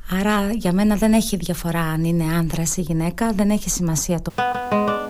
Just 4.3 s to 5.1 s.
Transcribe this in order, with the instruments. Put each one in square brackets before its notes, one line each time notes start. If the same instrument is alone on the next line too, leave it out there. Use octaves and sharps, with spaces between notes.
[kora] B3
B3
G#3
D4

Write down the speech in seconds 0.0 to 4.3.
Άρα για μένα δεν έχει διαφορά αν είναι άντρα ή γυναίκα, δεν έχει σημασία το